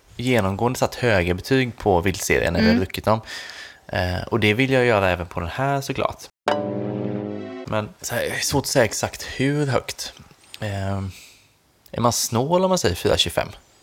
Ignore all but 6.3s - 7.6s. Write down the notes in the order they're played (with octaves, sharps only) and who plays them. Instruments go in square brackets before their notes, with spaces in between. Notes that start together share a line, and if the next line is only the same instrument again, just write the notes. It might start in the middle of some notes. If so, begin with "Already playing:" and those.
[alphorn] G#2 [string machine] B2 F#3 G3 [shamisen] D3 B5
[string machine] C4 F#4 E5